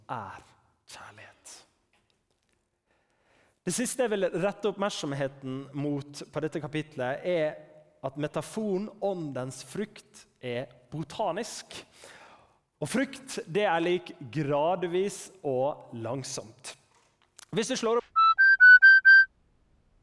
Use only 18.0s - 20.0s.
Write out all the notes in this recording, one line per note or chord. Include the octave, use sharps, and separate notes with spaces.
E6
G6
F#6
G6
G6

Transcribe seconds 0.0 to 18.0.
er kjærlighet. Det siste jeg vil rette oppmerksomheten mot på dette kapitlet, er at metaforen åndens frukt er botanisk. Og frukt det er lik gradvis og langsomt. Hvis du slår